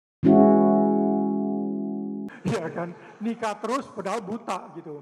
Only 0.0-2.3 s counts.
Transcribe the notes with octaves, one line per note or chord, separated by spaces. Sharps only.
E3 G#3 C#4 E4 F#4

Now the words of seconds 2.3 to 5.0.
ya kan. Nikah terus padahal buta gitu.